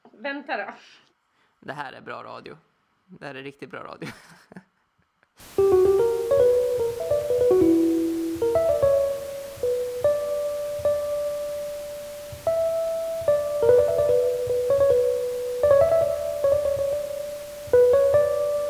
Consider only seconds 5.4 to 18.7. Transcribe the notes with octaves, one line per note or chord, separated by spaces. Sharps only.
G4
F#4
G4
A#4
C#5
B4
A#4
E5
D5
B4
B4
F#4
E4
A#4
E5
D5
C#5
B4
D5
D5
E5
D5
A#4
B4
D5
E5
D5
B4
B4
C#5
C#5
B4
D5
C#5
E5
E5
D5
C#5
D5
C#5
C#5
D5
B4
C#5
D5